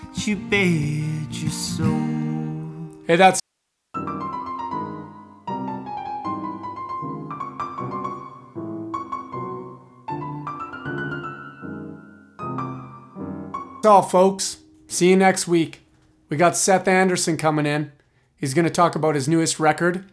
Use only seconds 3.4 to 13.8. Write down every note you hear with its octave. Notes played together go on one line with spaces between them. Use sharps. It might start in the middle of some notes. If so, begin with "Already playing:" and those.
F#2 D#3 G3 E6
D6
C6
B5
C6
A#5
G2 D#3 G#3 B5
C2 B2 G3 A#5
A5
G#5
G5
G#5
G#2 E3 G3 C6
B5
B5
C6
C6
D#2 C#3 F3 G#3
D6
C#6
D6
C#2 B2 G3 C#6
C6
C#6
A2 E3 G#3
C#6
C#6
C2 B2 F#3 C6
D2 D3 F3 A5
B5
D6
E6
F6
D2 C#3 F3 G#3 F#6
F#6
F6
E6
F#2 D#3 G#3
E2 C3 F3 G#3 D#6
D6
F#2 D#3 G3
C#6